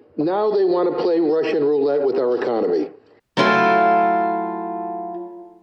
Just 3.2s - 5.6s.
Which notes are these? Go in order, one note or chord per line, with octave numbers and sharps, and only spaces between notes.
F#3 A3 E4 F4 A4 G#5